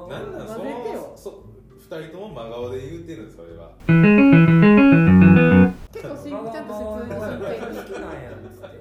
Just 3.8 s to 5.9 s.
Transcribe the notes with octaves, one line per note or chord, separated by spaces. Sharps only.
E3
G#3
C#4
E3
E3
G#3
C#4
E3
F#2
E3
B3
F#2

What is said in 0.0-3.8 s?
ん。なんそのそ二人とも真顔で言うてるそれは。